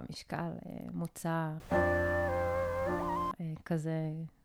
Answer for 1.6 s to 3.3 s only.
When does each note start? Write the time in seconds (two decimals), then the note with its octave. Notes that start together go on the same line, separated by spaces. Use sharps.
1.71 F2 F3 D4 D5
2.29 C5
2.86 F3 D4 F4 D5
3.01 C6
3.09 A#5
3.16 C6